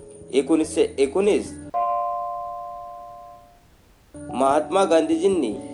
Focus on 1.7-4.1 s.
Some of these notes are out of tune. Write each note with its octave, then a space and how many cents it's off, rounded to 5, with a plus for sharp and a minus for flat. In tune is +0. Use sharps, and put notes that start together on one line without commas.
D5 +0 F5 +5 C6 -10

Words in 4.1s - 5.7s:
महात्मा गांधीजींनी